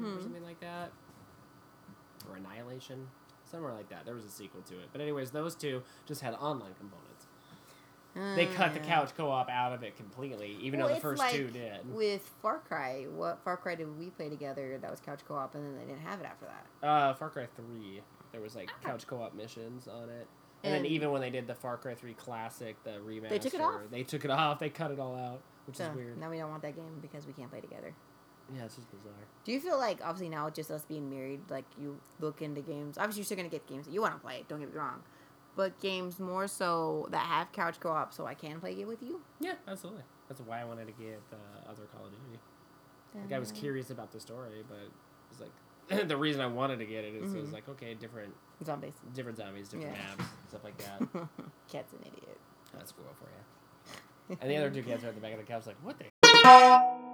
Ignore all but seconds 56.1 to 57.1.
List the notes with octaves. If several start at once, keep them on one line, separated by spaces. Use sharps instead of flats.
A#4
A#4
B3